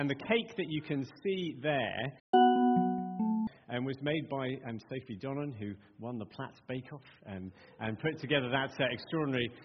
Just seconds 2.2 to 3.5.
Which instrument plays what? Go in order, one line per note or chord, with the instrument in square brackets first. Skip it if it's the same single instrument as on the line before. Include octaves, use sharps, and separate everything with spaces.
[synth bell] B3 F#4 F#5
B3
F#3
F#3
A3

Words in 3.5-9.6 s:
um, was made by um, Sophie Donnan, who won the Platts Bake Off um, and put together that uh, extraordinary